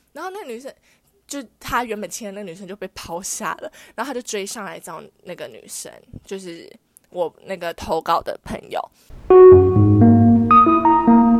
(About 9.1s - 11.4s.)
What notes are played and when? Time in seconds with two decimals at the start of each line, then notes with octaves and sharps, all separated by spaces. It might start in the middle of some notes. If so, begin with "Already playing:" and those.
9.30 F#4
9.52 F#2
9.76 G#2
10.01 A#3
10.51 D#6
10.66 E4
10.85 A#5
11.07 A#3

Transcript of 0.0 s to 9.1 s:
然后那女生就他原本亲的那个女生就被抛下了，然后他就追上来找那个女生，就是我那个投稿的朋友。